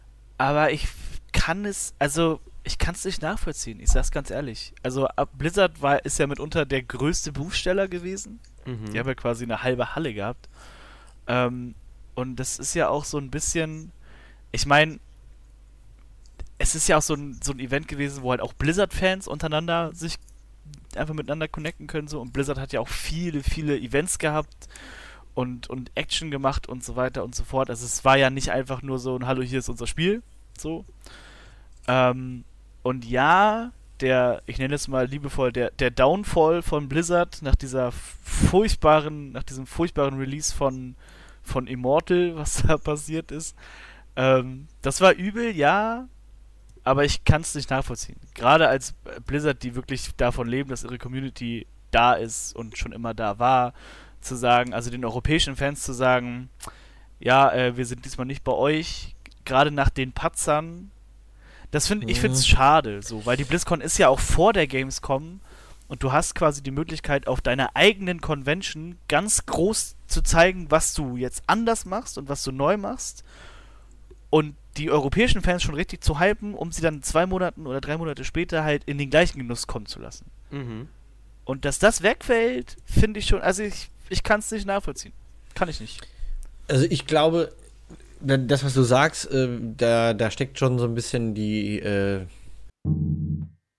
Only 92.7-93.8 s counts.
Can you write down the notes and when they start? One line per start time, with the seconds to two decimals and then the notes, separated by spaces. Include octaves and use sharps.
92.85 F2 D3 D#3 G3 A3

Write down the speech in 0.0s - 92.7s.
Aber ich kann es, also ich kann es nicht nachvollziehen, ich sag's ganz ehrlich. Also Blizzard war, ist ja mitunter der größte Buchsteller gewesen. Mhm. Die haben ja quasi eine halbe Halle gehabt. Ähm, und das ist ja auch so ein bisschen, ich meine, es ist ja auch so ein, so ein Event gewesen, wo halt auch Blizzard-Fans untereinander sich einfach miteinander connecten können. So. Und Blizzard hat ja auch viele, viele Events gehabt und, und Action gemacht und so weiter und so fort. Also es war ja nicht einfach nur so ein Hallo, hier ist unser Spiel. So. Ähm, und ja, der, ich nenne es mal liebevoll, der, der Downfall von Blizzard nach dieser furchtbaren, nach diesem furchtbaren Release von von Immortal, was da passiert ist. Ähm, das war übel, ja, aber ich kann es nicht nachvollziehen. Gerade als Blizzard, die wirklich davon leben, dass ihre Community da ist und schon immer da war, zu sagen, also den europäischen Fans zu sagen, ja, äh, wir sind diesmal nicht bei euch, gerade nach den Patzern. Das finde ich finde es mhm. schade, so, weil die BlizzCon ist ja auch vor der Gamescom und du hast quasi die Möglichkeit auf deiner eigenen Convention ganz groß zu zeigen, was du jetzt anders machst und was du neu machst. Und die europäischen Fans schon richtig zu hypen, um sie dann zwei Monaten oder drei Monate später halt in den gleichen Genuss kommen zu lassen. Mhm. Und dass das wegfällt, finde ich schon, also ich, ich kann es nicht nachvollziehen. Kann ich nicht. Also ich glaube, das, was du sagst, äh, da, da steckt schon so ein bisschen die, äh,